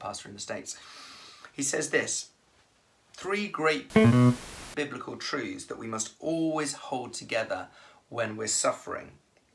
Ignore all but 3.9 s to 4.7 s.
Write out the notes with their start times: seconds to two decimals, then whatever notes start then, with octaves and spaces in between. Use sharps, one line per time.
3.96 A3
4.04 A#2
4.12 B2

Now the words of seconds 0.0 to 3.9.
pastor in the States. He says this three great